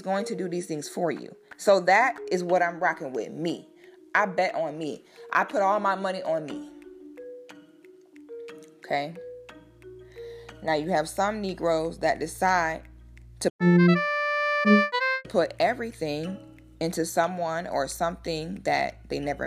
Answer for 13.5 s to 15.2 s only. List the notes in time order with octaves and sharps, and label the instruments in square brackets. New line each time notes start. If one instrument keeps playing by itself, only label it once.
[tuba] F3 [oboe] A4
[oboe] C5
E5
D5
[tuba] G#3 [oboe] D5
[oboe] B4
C5